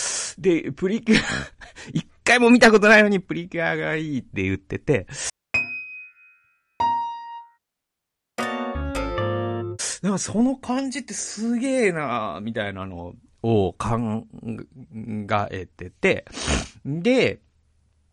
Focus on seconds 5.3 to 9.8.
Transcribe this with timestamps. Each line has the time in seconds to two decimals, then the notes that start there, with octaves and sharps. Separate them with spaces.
5.54 D#7
6.80 A#5
8.38 A#3 B3 F#4 C#5 D#5 A5
8.75 D2 C#4
8.95 G#1 F3 A4
9.18 G#2 A#3 D5